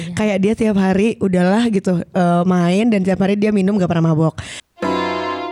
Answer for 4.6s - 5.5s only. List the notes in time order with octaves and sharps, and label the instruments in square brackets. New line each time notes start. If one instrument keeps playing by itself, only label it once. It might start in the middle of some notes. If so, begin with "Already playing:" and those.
[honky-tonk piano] F#2 [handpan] D#4 F#4 [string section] F4 [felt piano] B4 C5 B5